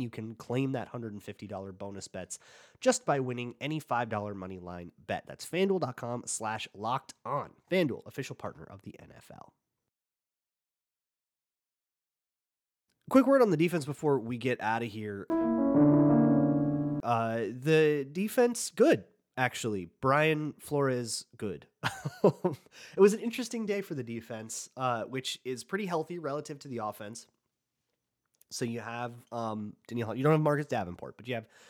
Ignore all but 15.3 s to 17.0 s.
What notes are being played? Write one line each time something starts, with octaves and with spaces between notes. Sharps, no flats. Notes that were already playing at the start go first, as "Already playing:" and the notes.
Already playing: E4
A#3
C#4
D3
E4
A#3
C#4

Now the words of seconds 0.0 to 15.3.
You can claim that $150 bonus bets just by winning any $5 money line bet. That's fanduel.com slash locked on. Fanduel, official partner of the NFL. Quick word on the defense before we get out of here.